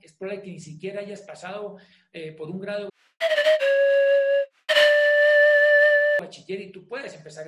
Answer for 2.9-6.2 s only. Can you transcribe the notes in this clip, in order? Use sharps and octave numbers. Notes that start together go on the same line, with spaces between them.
E5
D#5
D5
D#5
C#5
D#5
D5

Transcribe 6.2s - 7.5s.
bachiller y tú puedes empezar